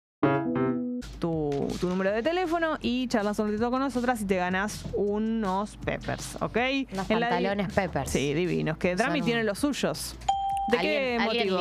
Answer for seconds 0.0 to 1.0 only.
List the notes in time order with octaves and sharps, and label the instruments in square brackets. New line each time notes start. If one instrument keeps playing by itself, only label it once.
[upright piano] C#3 [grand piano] E4
[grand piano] B3
[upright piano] C3
[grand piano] B3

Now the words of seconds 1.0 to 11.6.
tu, tu número de teléfono y charlas un ratito con nosotras y te ganas unos peppers, ¿ok? Unos En la di- pantalones peppers. Sí, divinos. Que Drami Son- tiene los suyos. ¿De qué motivo?